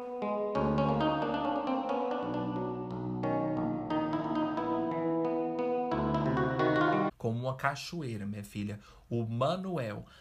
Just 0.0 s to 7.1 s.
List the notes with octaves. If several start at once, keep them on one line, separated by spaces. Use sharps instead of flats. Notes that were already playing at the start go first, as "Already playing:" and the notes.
Already playing: B3
G#3
D2 C#4
C#4
A#3
D#4
A#3 D4
D4
C#4
A#3
C4
B3 C#4
D4
B1
D4
F#3
B1
D#3 C#4
A#1
D#3 D#4
E4
A#1
D#4
B3 E4
E3
B3
B3
D2 E4
E4
C3
F#4
D#3 F#4
F#4
F4
G3